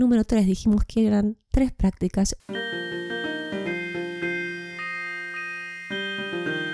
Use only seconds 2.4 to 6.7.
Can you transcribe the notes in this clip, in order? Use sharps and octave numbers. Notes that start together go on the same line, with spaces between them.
G3
A#3 G6 A#6 G7
F3
F3
A#3 G6 A#6 G7
D#4
G3
F3 G6 C7 D#7
F3
F3 G6 C7 D#7
D#6 A#6 D#7
D#6 A#6 D#7
G3 G6 A#6 G7
G3
F3
D#3 G6 A#6 G7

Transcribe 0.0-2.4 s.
número tres, dijimos que eran tres prácticas,